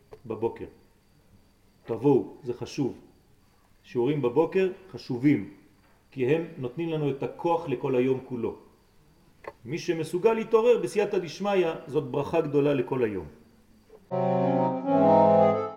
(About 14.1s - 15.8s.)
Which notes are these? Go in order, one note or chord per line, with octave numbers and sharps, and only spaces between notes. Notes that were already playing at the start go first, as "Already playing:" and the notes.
Already playing: C3 F#3 C4
C#4
D#4
C4
G#2 E3 C4 C#4
D#4
G#4
A4